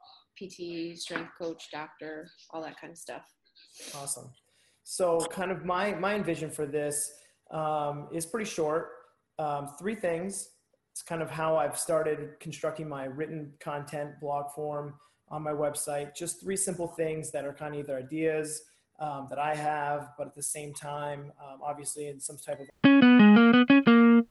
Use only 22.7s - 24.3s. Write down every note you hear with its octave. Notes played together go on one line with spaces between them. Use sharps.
C#4
B3
G#3
A#3
B3
C#4
A#3